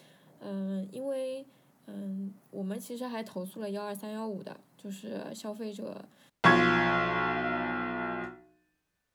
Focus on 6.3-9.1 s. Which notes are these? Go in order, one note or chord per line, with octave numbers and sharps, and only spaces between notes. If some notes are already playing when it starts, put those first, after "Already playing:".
B1 F3 C#6 G#6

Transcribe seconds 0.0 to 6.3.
嗯，因为。嗯，我们其实还投诉了幺二三幺五的，就是消费者